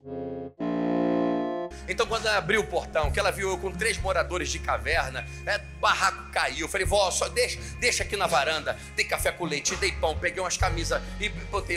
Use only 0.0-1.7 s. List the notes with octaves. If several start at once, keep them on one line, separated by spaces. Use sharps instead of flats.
F2 C#3
A#1 F3 F4 E5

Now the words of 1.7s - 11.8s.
Então, quando ela abriu o portão, que ela viu eu com três moradores de caverna, é, barraco caiu. Eu falei, vó, só deixa, deixa aqui na varanda. Dei café com leite, dei pão, peguei umas camisas e botei.